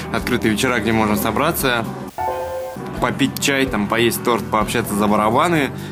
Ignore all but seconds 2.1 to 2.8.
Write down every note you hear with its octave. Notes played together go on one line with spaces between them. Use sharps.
F#5 A5
C5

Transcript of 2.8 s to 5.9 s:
попить чай, там, поесть торт, пообщаться за барабаны,